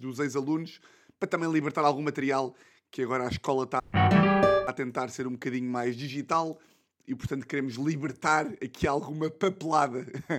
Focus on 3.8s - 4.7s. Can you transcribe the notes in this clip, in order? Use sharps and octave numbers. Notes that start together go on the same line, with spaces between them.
G2 D#3 F#4
E3 G3 A3
G4 G#4
D5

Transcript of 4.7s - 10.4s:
a tentar ser um bocadinho mais digital e, portanto, queremos libertar aqui alguma papelada.